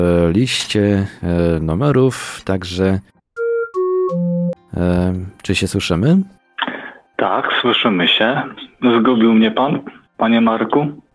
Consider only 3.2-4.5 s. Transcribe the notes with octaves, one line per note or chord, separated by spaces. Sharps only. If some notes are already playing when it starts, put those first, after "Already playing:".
A#4
F#4
F3